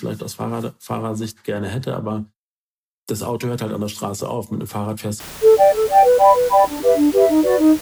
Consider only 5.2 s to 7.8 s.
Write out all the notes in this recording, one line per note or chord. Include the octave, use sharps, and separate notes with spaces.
A4
D5 G5
A4
D5 G5
B4
D5 G5 B5
B4
D5 G5 B5
D4
G4 B4 E5
D4
G4 B4 E5
D#4
F#4 B4 D5
D#4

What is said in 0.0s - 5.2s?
vielleicht aus Fahrer, Fahrersicht gerne hätte, aber das Auto hört halt an der Straße auf. Mit dem Fahrrad fährst